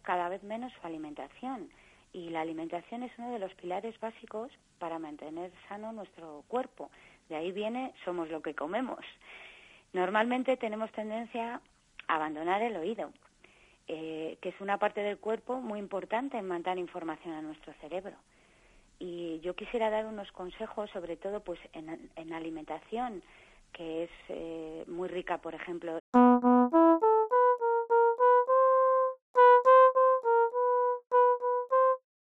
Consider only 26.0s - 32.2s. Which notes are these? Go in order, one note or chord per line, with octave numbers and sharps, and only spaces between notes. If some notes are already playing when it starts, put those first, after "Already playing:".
B3
B3
E4
A4
B4
A#4
A#4
B4
C5
B4
C5
C5
A#4
B4
B4
B4
C5